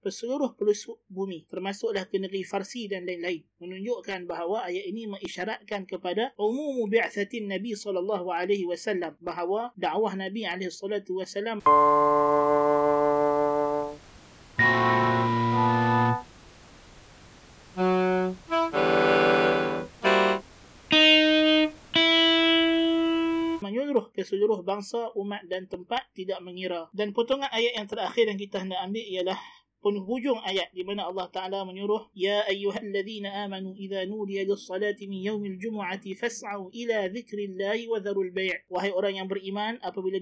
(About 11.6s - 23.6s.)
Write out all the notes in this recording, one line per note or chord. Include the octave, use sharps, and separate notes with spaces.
D3 C6
A#2 A3 C4 F#4 B4 B5 A#6
B3 A5
F#3
E4
E2 D3 G3 B4 C#5
G3 A#3 E4 F#4 C5
D#4
E4